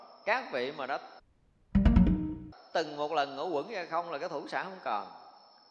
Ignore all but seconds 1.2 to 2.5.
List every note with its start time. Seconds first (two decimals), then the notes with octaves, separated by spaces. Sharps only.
1.75 G3
1.85 A#3
1.96 F#3
2.07 D#4